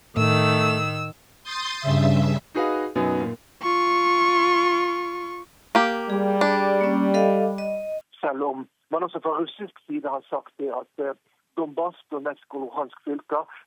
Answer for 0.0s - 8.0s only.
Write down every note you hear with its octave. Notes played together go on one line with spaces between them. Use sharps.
A2 D#3 A3 E6
C6 D#6 G6 A6
G2 C#3 E5
D#4 F#4 G#4 B4 D#5 F5
F#2 B2 F#3 B3 D#4
A#2 A#3
F4 C#6
A#3 G4
G3 G#4
D4
A#3 C#4
A4 D#5 F5
D#5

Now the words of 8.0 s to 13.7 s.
Selv om man også fra russisk side har sagt det at uh, Donbass, Donetsk og Luhansk fylker